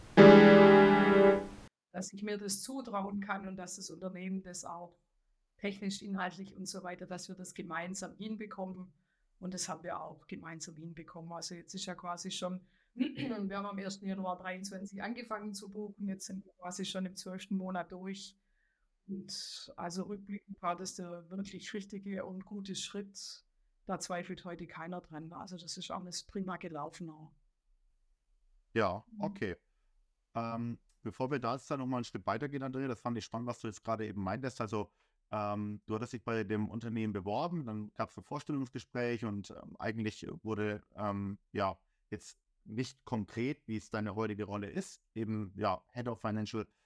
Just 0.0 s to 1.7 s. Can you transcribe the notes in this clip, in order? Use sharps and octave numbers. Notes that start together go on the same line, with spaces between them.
E3 G3 G#3 D4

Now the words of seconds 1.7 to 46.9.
dass ich mir das zutrauen kann und dass das Unternehmen das auch technisch, inhaltlich und so weiter, dass wir das gemeinsam hinbekommen. Und das haben wir auch gemeinsam hinbekommen. Also jetzt ist ja quasi schon, wir haben am 1. Januar 23 angefangen zu buchen, jetzt sind wir quasi schon im 12. Monat durch. Und also rückblickend war das der wirklich richtige und gute Schritt. Da zweifelt heute keiner dran. Also das ist alles prima gelaufen auch. Ja, mhm. okay. Ähm, Bevor wir da jetzt dann nochmal ein Stück weitergehen, Andrea, das fand ich spannend, was du jetzt gerade eben meintest. Also, ähm, du hattest dich bei dem Unternehmen beworben, dann gab es ein Vorstellungsgespräch und ähm, eigentlich wurde ähm, ja jetzt nicht konkret, wie es deine heutige Rolle ist, eben ja Head of Financial